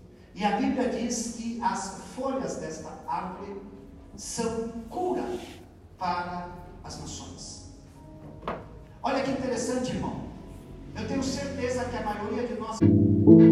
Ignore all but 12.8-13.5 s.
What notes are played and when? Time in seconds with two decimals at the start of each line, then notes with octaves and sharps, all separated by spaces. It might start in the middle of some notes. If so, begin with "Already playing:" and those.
Already playing: A1 G2 E3
13.26 E3 A3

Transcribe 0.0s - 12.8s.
E a Bíblia diz que as folhas desta árvore são cura para as nações. Olha que interessante, irmão. Eu tenho certeza que a maioria de nós